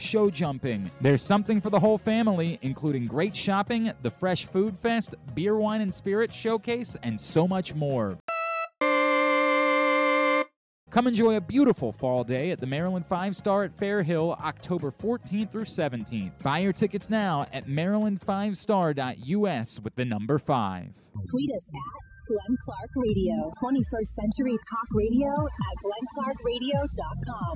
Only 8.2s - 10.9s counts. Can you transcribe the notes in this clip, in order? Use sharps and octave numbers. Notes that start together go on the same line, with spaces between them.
E5
D4 C5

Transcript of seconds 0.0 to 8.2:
show jumping. There's something for the whole family, including great shopping, the Fresh Food Fest, beer, wine, and spirits showcase, and so much more.